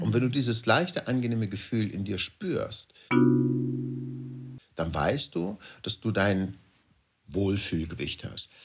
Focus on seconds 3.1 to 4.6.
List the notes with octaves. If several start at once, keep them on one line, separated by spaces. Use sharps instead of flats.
C3 B3 D4 D#4 F4 F#4